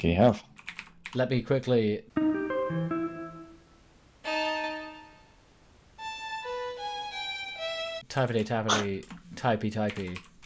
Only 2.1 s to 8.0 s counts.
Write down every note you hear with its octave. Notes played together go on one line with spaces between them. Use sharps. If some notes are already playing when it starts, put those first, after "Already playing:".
D#4
G4
C5
E3
E4
D#4 A5
A5
B4
G#5
G5
E5